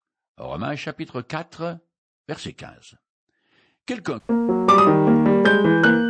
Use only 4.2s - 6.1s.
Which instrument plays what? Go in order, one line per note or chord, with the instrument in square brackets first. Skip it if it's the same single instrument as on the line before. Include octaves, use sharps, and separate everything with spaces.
[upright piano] A#3
F#3
G3 D6
D#6
D#3
A#3
G3
G#3 G6
E3
A#3 F#6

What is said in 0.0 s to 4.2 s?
Romains chapitre 4, verset 15. Quelqu'un